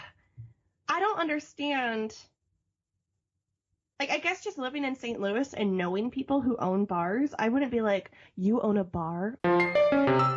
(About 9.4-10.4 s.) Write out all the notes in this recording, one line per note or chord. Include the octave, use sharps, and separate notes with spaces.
F3
C7
D5
C#4
C3
E6